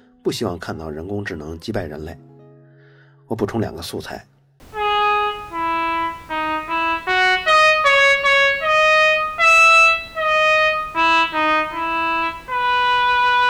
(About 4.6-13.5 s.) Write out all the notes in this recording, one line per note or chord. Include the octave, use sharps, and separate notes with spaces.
G#4
E4
D#4
E4
F#4
D#5
C#5
C#5
D#5
E5
D#5
E4
D#4
E4
B4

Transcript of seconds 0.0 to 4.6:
不希望看到人工智能击败人类。我补充两个素材，